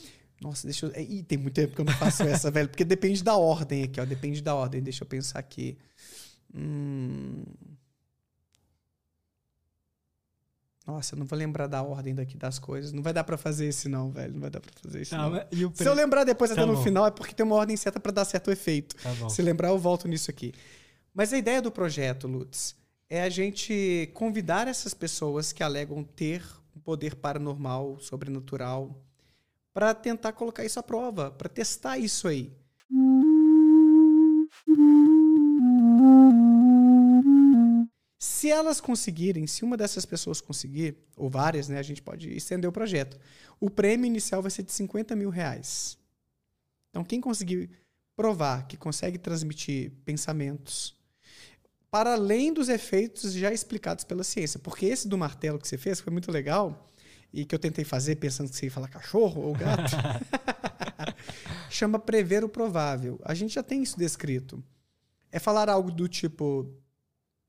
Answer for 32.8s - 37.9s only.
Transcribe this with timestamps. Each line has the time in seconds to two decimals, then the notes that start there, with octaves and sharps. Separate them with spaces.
32.91 C4
33.23 D#4
34.68 D#4
34.76 D4
35.07 D#4
35.38 D4
35.59 B3
35.80 A#3
35.99 C4
36.31 A#3
36.61 B3
37.23 C#4
37.54 A#3